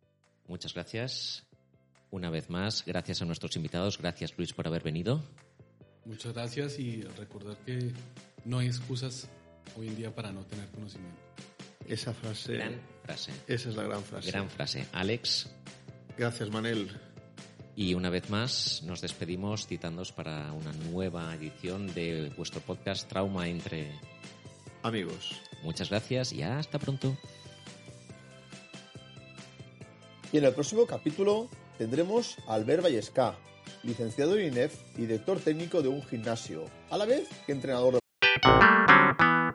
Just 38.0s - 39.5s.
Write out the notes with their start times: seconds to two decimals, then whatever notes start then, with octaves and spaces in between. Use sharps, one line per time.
38.22 G4 B4 G5 A5
38.43 A1 C3 F#5
38.61 G3 A3 A#3
38.88 D3 F#3 G3 C4 C#4
39.19 E3 B3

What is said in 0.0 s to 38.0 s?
Muchas gracias. Una vez más, gracias a nuestros invitados. Gracias, Luis, por haber venido. Muchas gracias y recordar que no hay excusas hoy en día para no tener conocimiento. Esa frase. Gran frase. Esa es la gran frase. Gran frase. Alex. Gracias, Manel. Y una vez más nos despedimos citándoos para una nueva edición de vuestro podcast Trauma entre amigos. Muchas gracias y hasta pronto. Y en el próximo capítulo tendremos a Albert Vallesca, licenciado en INEF y director técnico de un gimnasio, a la vez que entrenador de